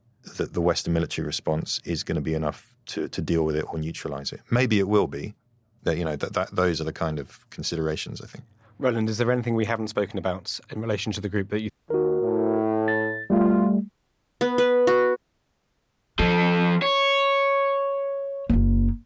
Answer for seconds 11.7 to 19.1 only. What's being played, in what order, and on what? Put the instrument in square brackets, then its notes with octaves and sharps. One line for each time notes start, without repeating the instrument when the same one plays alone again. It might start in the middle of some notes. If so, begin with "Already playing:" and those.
[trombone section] D#2 [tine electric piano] F#4 A#4
[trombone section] A2
[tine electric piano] A6
[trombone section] B2 F4 [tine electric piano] G3 A3
[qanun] B3
B4
F#4
[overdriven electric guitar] F3 A4 [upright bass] D4
[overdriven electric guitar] C#5
[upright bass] F#1 A#3